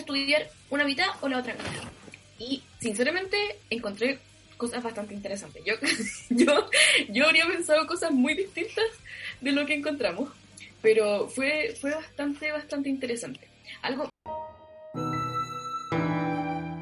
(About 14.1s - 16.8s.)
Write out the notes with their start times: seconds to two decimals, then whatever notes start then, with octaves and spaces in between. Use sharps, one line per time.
14.26 D#5 A#5
14.94 B2 D#3 B4 E6
15.13 B6
15.92 E2 E3 D4 D#4 G5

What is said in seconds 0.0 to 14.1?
a estudiar una mitad o la otra mitad. Y sinceramente encontré cosas bastante interesantes. Yo, yo, yo habría pensado cosas muy distintas de lo que encontramos, pero fue, fue bastante, bastante interesante. Algo